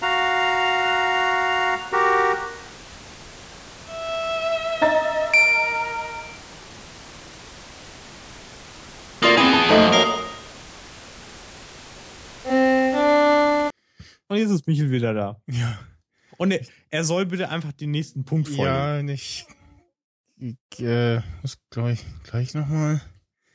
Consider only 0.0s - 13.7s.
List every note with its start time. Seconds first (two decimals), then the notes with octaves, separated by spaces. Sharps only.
0.02 F#4 F5 A#5
1.92 F#4 G4 A#4
3.91 E5
4.81 D#5 A#5 A6
5.34 A#4 D7
9.22 D2 A#3 F4 D5 D#6
9.37 B3 C4 E4 G#4 D#6
9.53 A5
9.69 F#2 F3 A3 A#3 D#4 F#7
9.92 F#2 A#4 D#6 C7 G7
12.47 C4
12.95 D4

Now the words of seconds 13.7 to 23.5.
Und jetzt ist Michel wieder da. Ja. Und er, er soll bitte einfach den nächsten Punkt folgen. Ja, nicht. Ich äh, muss gleich, gleich nochmal.